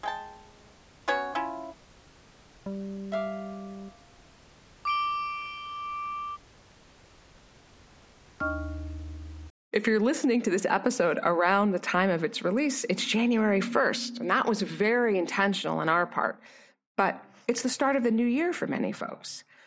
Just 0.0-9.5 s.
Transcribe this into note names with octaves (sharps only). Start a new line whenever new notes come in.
G#3 G5 A5
B3 C#4 F#4 C#5
C#4 E4 F4
G3
E5 F5 D6
D6 D7 G7
D#2 D4 D#5 C#6 F6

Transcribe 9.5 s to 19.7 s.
If you're listening to this episode around the time of its release, it's January 1st, and that was very intentional on our part. But it's the start of the new year for many folks.